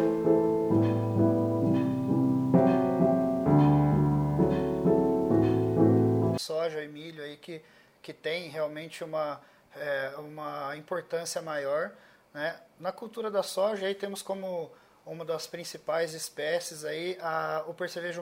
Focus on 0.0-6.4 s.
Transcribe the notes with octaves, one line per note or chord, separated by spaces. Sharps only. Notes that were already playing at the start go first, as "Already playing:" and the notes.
Already playing: E3 A3 E4 A4 C5
E3 A3 E4 A4 C5
A2 G3 B3 E4
A2 G3 B3 E4
C3 E3 G3
C3 E3 G3
F#3 C4 G4 C5 E5
F#3 C4 G4 C5 E5
D2 D3 G3
D2 D3 G3
F#3 C4 E4 A4
F#3 C4 E4 A4
A2 E3 A3 C4 F#4
A2 E3 A3 C4 F#4
E3 E4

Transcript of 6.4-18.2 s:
soja e milho, aí, que, que tem realmente uma, é, uma importância maior. Né? Na cultura da soja, aí temos como uma das principais espécies aí, a, o percevejo